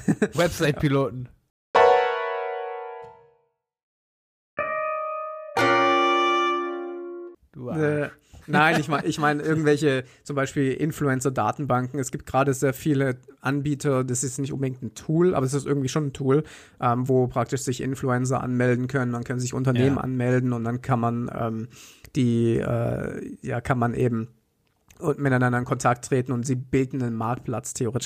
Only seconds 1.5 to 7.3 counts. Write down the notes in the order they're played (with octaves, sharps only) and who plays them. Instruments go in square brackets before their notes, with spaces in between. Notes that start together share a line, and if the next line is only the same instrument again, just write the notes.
[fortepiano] A#4 B4 C#5 E5 F#5 A5
[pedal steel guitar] D5 D#5
[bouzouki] C#4 F4 A#4 [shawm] D5 [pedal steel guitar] G5 F#6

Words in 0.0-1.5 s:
Website-Piloten.